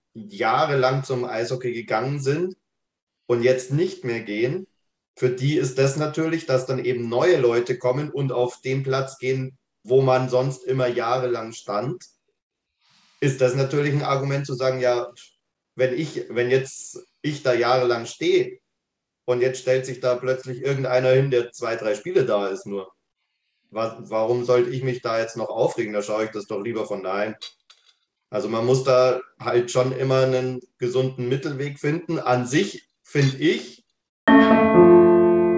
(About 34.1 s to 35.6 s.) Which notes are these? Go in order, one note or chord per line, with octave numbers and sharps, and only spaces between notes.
A3 C#4
A3
F3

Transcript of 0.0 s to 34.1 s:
jahrelang zum Eishockey gegangen sind und jetzt nicht mehr gehen, für die ist das natürlich, dass dann eben neue Leute kommen und auf den Platz gehen, wo man sonst immer jahrelang stand, ist das natürlich ein Argument zu sagen, ja, wenn ich, wenn jetzt ich da jahrelang stehe und jetzt stellt sich da plötzlich irgendeiner hin, der zwei, drei Spiele da ist nur. warum sollte ich mich da jetzt noch aufregen? Da schaue ich das doch lieber von daheim. Also man muss da halt schon immer einen gesunden Mittelweg finden. An sich, finde ich,